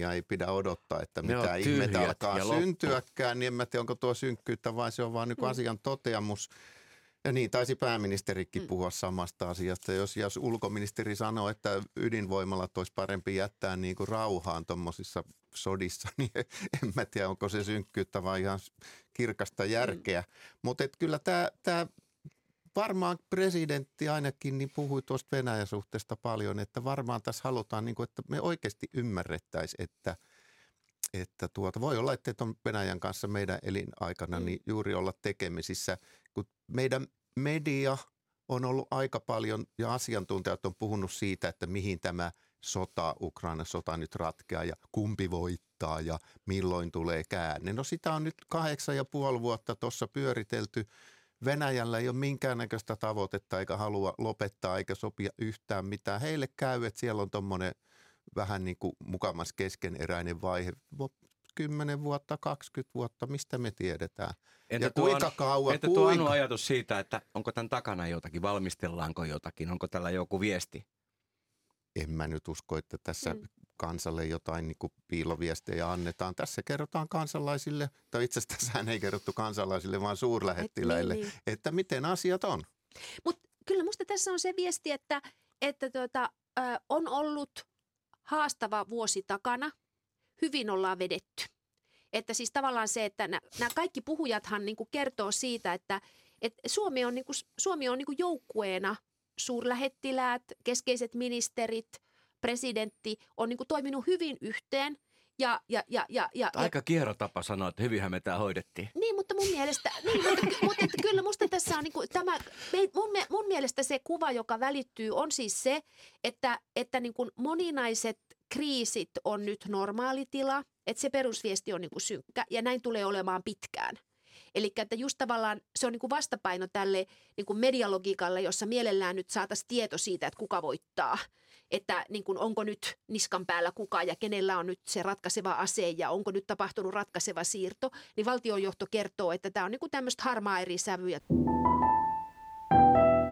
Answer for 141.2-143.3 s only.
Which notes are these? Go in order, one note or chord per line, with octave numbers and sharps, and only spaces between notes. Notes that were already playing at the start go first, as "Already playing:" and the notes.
E2 C3 F3 B3 D4
A5
B5
A5
E2 B2 B3 D4 G5
E5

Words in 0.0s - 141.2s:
ja ei pidä odottaa, että mitä ihmettä alkaa syntyäkään, niin en mä tiedä, onko tuo synkkyyttä vai se on vaan niin asian toteamus. Ja niin, taisi pääministerikin mm. puhua samasta asiasta. Jos, jos ulkoministeri sanoo, että ydinvoimalat olisi parempi jättää niin kuin rauhaan tuommoisissa sodissa, niin en mä tiedä, onko se synkkyyttä vai ihan kirkasta järkeä. Mm. Mutta kyllä tämä varmaan presidentti ainakin niin puhui tuosta Venäjän suhteesta paljon, että varmaan tässä halutaan, niin kuin, että me oikeasti ymmärrettäisiin, että, että tuota, voi olla, että on Venäjän kanssa meidän elinaikana mm. niin juuri olla tekemisissä, kun meidän media on ollut aika paljon ja asiantuntijat on puhunut siitä, että mihin tämä sota, Ukraina sota nyt ratkeaa ja kumpi voittaa ja milloin tulee käänne. No sitä on nyt kahdeksan ja puoli vuotta tuossa pyöritelty Venäjällä ei ole minkäännäköistä tavoitetta eikä halua lopettaa eikä sopia yhtään mitään. Heille käy, että siellä on tuommoinen vähän niin kuin mukamas keskeneräinen vaihe. 10 vuotta, 20 vuotta, mistä me tiedetään? Entä ja kuinka tuo, kauan? Entä tuo kuinka... ajatus siitä, että onko tämän takana jotakin, valmistellaanko jotakin, onko tällä joku viesti? En mä nyt usko, että tässä mm kansalle jotain niin kuin piiloviestejä annetaan. Tässä kerrotaan kansalaisille, tai itse asiassa tässähän ei kerrottu kansalaisille, vaan suurlähettiläille, niin, niin. että miten asiat on. Mutta kyllä minusta tässä on se viesti, että, että tuota, ö, on ollut haastava vuosi takana. Hyvin ollaan vedetty. Että siis tavallaan se, että nämä kaikki puhujathan niin kertoo siitä, että, että Suomi on, niin kuin, Suomi on niin joukkueena suurlähettiläät, keskeiset ministerit– presidentti on niin kuin toiminut hyvin yhteen. Ja, ja, ja, ja, ja, Aika kierro tapa sanoa, että hyvinhän me tämä hoidettiin. Niin, mutta mun mielestä, niin, mutta, mutta että kyllä musta tässä on niin kuin, tämä, mun, mun mielestä se kuva, joka välittyy, on siis se, että, että niin kuin moninaiset kriisit on nyt normaalitila, että se perusviesti on niin kuin synkkä ja näin tulee olemaan pitkään– Eli että just tavallaan se on niin kuin vastapaino tälle niin kuin medialogiikalle, jossa mielellään nyt saataisiin tieto siitä, että kuka voittaa. Että niin kuin onko nyt niskan päällä kuka ja kenellä on nyt se ratkaiseva ase ja onko nyt tapahtunut ratkaiseva siirto. Niin valtionjohto kertoo, että tämä on niin kuin tämmöistä harmaa eri sävyjä